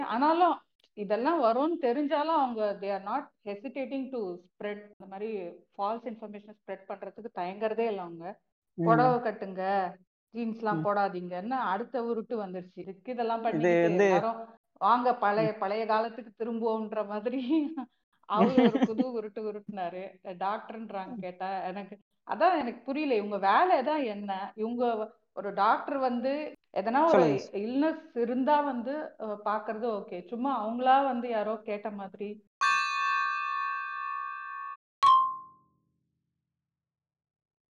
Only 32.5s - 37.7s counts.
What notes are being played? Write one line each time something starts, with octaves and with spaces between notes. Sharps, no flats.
C#6 D6 G6 A6
C6 C#6